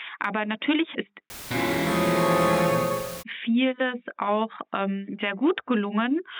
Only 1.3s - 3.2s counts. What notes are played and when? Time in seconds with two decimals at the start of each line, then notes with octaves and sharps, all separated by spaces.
1.51 B2 E3 G#3 C#4 F4
1.86 F3 A3 G#4 C#5